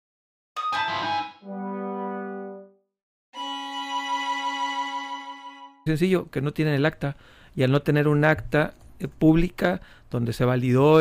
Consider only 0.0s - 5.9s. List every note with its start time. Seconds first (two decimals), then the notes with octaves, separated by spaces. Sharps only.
0.56 D#6
0.73 C4 E4 B4 G#5 A5
0.88 G#2 F3
1.02 D#4 G#5
1.43 G3 B3
3.34 C#4 B5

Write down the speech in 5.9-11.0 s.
sencillo, que no tienen el acta. Y al no tener un acta eh, pública donde se validó